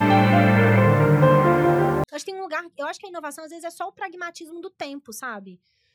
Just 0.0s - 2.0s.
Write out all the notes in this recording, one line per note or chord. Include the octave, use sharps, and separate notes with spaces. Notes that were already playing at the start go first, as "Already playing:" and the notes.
Already playing: A2 G3 D4 A4 C5 A5
G5
F5
A#4
D#2 D3 G3 C5
A#4
C5
F4
F4
G4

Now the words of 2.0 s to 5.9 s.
Eu acho que tem um lugar. Eu acho que a inovação, às vezes, é só o pragmatismo do tempo, sabe?